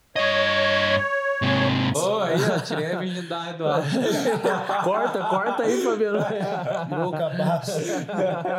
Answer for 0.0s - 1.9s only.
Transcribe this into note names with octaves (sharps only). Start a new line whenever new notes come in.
G2 C#5 D#5
G#2 C3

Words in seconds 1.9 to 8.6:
Ô, aí, ó, tirei a virgindade do corta, corta aí, Fabiano. Virou cabaço.